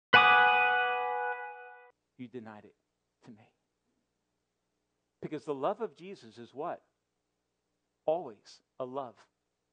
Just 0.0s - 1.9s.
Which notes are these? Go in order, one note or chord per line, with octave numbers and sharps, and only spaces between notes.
B4 F#5 G#5 D6 D#6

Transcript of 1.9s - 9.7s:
you denied it to me. Because the love of Jesus is what? Always a love